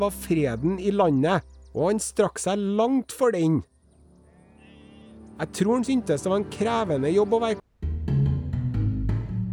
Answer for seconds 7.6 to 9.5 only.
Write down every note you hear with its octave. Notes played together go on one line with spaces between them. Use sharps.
D#2
C#2
E2
B2
G#1
A1
F#3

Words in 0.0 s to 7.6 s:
var freden i landet, og han strakk seg langt for den. Jeg tror han syntes det var en krevende jobb å være